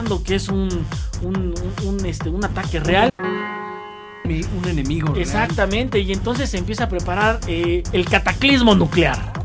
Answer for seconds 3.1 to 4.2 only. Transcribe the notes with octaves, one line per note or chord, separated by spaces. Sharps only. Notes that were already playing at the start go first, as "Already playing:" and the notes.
F#3
G#3